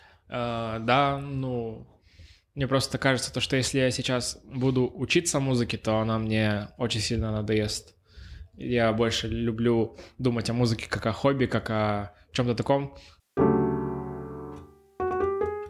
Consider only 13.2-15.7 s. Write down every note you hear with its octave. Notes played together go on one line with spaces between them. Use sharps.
D2 C#3 F#3 A3 G4
F#4
F#4
G4
G#4